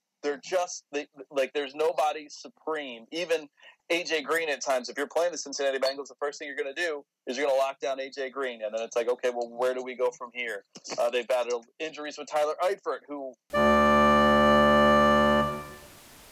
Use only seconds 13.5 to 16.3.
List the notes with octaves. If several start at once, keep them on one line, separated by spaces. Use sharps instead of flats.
D2 D5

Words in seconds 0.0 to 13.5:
They're just they, like there's nobody supreme. Even AJ Green at times. If you're playing the Cincinnati Bengals, the first thing you're going to do is you're going to lock down AJ Green, and then it's like, okay, well, where do we go from here? Uh, they've battled injuries with Tyler Eifert, who